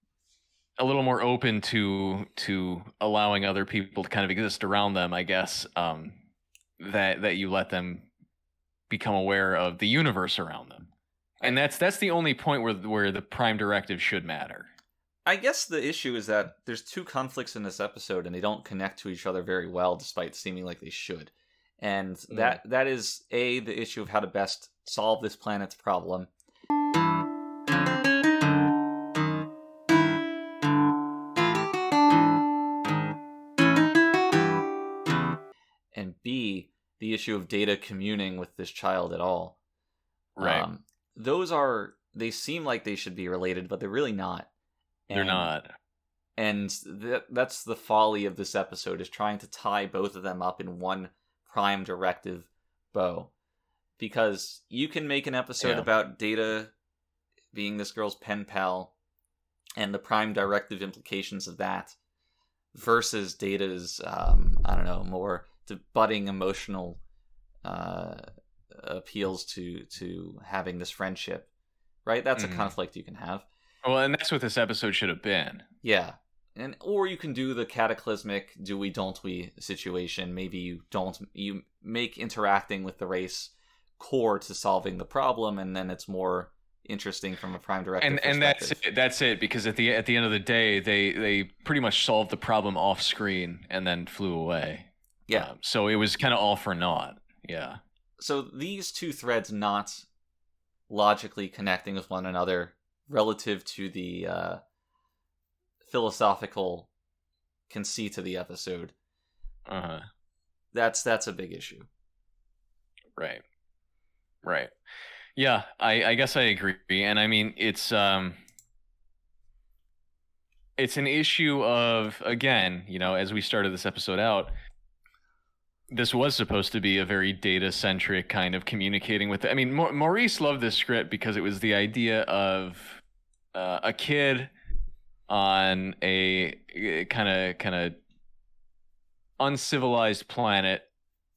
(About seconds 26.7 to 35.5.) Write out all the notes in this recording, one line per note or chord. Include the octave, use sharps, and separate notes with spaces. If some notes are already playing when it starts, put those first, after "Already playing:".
Already playing: D4
G2 E3
F2 D3 C#4
C4
C#4
D#4
F#2 D3
F#2 D#3
G2 D#3 E4
G2 D3
A2 E3 F4
G4
F#4
D4
G#2 E3
G#2 D#3
A2 E3 C#4
D#4
E4
F#4
G2 E3 G4
E2 C#3 E3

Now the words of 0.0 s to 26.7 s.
a little more open to to allowing other people to kind of exist around them, I guess. Um, that that you let them become aware of the universe around them, and that's that's the only point where where the prime directive should matter. I guess the issue is that there's two conflicts in this episode, and they don't connect to each other very well, despite seeming like they should. And Mm. that that is a the issue of how to best solve this planet's problem,